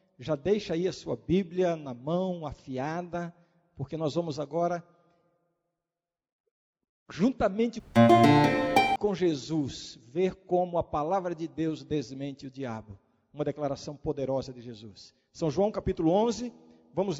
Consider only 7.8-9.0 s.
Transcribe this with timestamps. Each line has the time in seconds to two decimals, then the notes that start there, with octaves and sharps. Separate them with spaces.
7.96 A#2
8.09 F4
8.24 D3
8.44 C4
8.76 G5